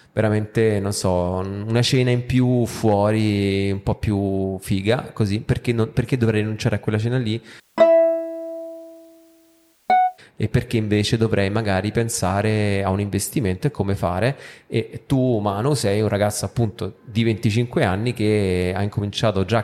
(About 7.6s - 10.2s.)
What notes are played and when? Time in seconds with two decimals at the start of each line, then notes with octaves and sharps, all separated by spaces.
7.78 E4 E5
9.90 F#5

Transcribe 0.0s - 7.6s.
veramente, non so, una cena in più fuori, un po' più figa, così, perché, non, perché dovrei rinunciare a quella cena lì